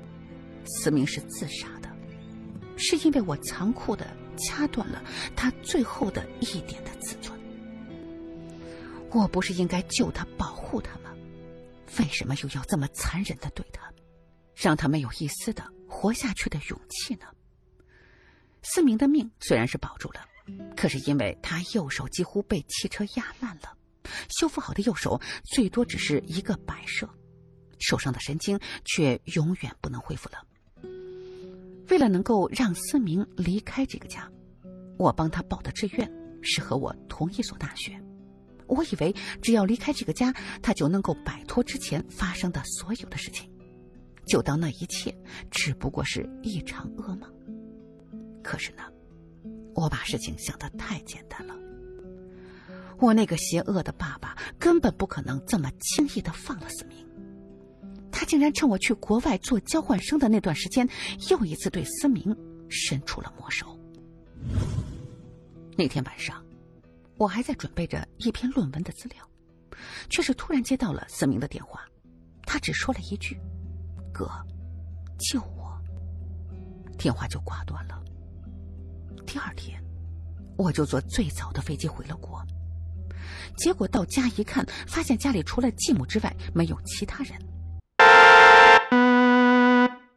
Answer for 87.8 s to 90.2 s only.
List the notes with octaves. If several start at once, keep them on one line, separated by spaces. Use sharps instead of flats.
A4 A#4 C5 F5 G5 A5
B3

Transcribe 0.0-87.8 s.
思明是自杀的，是因为我残酷的掐断了他最后的一点的自尊。我不是应该救他、保护他吗？为什么又要这么残忍的对他，让他没有一丝的活下去的勇气呢？思明的命虽然是保住了，可是因为他右手几乎被汽车压烂了，修复好的右手最多只是一个摆设，手上的神经却永远不能恢复了。为了能够让思明离开这个家，我帮他报的志愿是和我同一所大学。我以为只要离开这个家，他就能够摆脱之前发生的所有的事情。就当那一切只不过是一场噩梦。可是呢，我把事情想得太简单了。我那个邪恶的爸爸根本不可能这么轻易的放了思明。他竟然趁我去国外做交换生的那段时间，又一次对思明伸出了魔手。那天晚上，我还在准备着一篇论文的资料，却是突然接到了思明的电话。他只说了一句：“哥，救我。”电话就挂断了。第二天，我就坐最早的飞机回了国。结果到家一看，发现家里除了继母之外没有其他人。